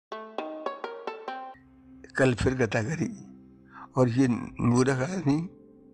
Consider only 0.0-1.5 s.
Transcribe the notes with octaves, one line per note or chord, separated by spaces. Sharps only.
A3
D#3
C#5
A#4
A4
C4